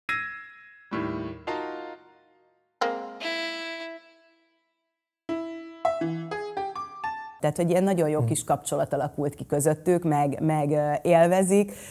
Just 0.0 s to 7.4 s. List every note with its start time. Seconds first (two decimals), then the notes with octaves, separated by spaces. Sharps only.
0.09 E6 G#6 A#6 C7 D#7
0.91 D#2 A2 G3
1.47 D#4 F4 F#4 A#4 F5 A5
2.81 G#3 A#3 C4
3.21 E4
5.29 E4
5.85 E5
6.01 E3
6.31 G#4
6.57 G4
6.76 D6
7.04 A5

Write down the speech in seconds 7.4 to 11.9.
Tehát, hogy ilyen nagyon jó kis kapcsolat alakult ki közöttük, meg, meg élvezik,